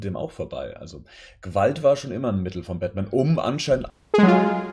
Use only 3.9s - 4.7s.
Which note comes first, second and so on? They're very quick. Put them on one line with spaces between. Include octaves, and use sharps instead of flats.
G#4 G#3 F#3 F4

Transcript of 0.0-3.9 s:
dem auch vorbei. Also Gewalt war schon immer ein Mittel von Batman, um anscheinend